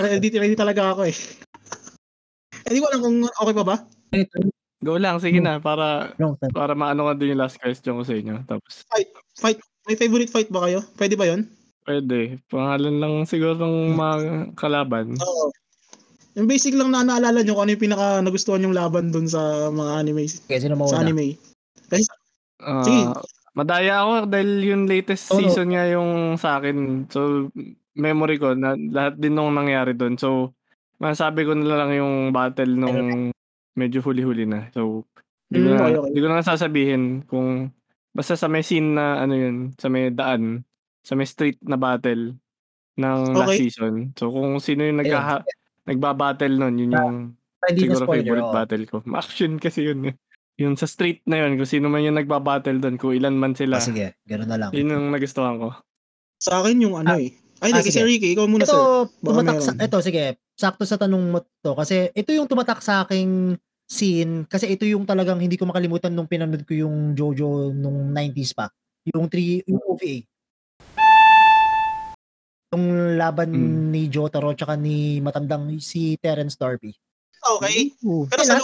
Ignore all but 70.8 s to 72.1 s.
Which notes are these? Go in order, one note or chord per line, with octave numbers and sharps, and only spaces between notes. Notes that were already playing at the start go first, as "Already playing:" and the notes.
A5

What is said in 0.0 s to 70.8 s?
ready, ready talaga ako eh. Hindi ko alam kung okay pa ba? Go lang. Sige na. Para para maano ka din yung last question ko sa inyo. Tapos, Fight. May favorite fight ba kayo? Pwede ba yon? pwede. Pangalan lang siguro ng mga kalaban. Oo. Yung basic lang na naalala nyo kung ano yung pinaka nagustuhan yung laban dun sa mga anime. Okay, sino Sa mauna? anime. Ah, Sige. madaya ako dahil yung latest Oo. season nga yung sa akin. So, memory ko na lahat din nung nangyari doon. So, masabi ko na lang yung battle nung medyo huli-huli na. So, hindi ko Mm, na, okay, okay. ko na sasabihin kung basta sa may scene na ano yun, sa may daan, sa may street na battle ng last Okay. season. So, kung sino yung naghaha, nagbabattle nun, yun yung Hindi na siguro spoiler. favorite oh. battle ko. Action kasi yun eh. Yung sa street na yun, kung sino man yung nagbabattle doon, kung ilan man sila, Ah, sige, gano'n na lang. yun yung nagustuhan ko. Sa akin yung ano eh. Ay, Ah, sige. Ricky, ikaw muna sir. Ito, tumatak sa, ito, sige, sakto sa tanong mo to. Kasi ito yung tumatak sa aking scene. Kasi ito yung talagang hindi ko makalimutan nung pinanood ko yung Jojo nung 90s pa. Yung 3, yung OVA.